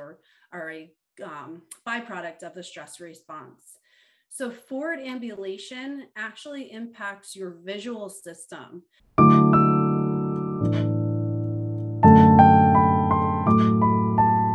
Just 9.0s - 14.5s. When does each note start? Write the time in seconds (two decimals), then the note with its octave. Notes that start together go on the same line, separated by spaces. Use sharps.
9.18 D3 F#3 A3 E4 D6
9.53 E6
10.61 A2 E3 A3 D4
12.03 F#2 D3 A3 A5
12.39 G5
12.75 B5
13.11 C6
13.46 A2 F#3 A3 D6
13.82 B5
14.18 A5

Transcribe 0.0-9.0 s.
or are a um, byproduct of the stress response. So, forward ambulation actually impacts your visual system.